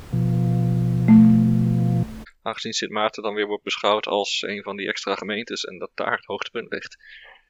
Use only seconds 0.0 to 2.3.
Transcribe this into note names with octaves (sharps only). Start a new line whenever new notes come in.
B2 F3
A3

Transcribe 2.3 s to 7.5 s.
Aangezien Sint Maarten dan weer wordt beschouwd als een van die extra gemeentes en dat daar het hoogtepunt ligt.